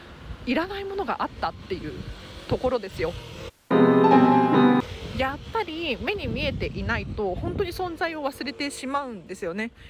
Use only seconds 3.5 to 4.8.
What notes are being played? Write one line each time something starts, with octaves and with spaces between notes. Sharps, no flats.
C3 F3 G#3 B3
A5
B2 G3 C4 G#5
D3 G3 B3